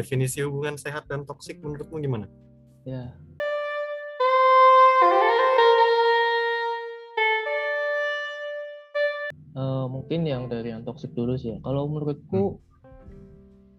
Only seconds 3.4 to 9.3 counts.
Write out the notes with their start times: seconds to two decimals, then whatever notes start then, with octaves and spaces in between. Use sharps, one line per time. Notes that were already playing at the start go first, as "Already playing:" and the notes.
Already playing: D5
4.20 C5
5.02 F4
5.11 G4
5.21 A4
5.29 A#4
5.39 C5
5.58 A#4
5.78 A#4
7.17 A4
7.46 D5
8.95 D5